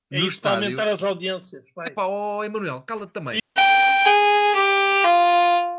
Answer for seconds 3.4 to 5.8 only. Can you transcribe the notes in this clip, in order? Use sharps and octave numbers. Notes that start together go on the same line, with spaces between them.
G5
G#4
G4
F4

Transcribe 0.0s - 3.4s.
É no isso estádio. para aumentar as audiências. Vai. Epá, oh, Emanuel, cala-te também.